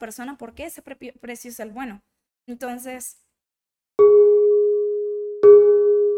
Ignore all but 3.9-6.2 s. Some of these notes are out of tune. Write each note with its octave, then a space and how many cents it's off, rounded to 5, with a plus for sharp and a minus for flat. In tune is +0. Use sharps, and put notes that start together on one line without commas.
G#4 +0
G#4 -15